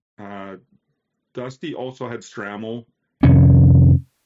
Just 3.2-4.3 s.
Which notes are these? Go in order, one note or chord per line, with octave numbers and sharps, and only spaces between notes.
F2 C3 D#3 C#4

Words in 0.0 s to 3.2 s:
Uh, Dusty also had Stramel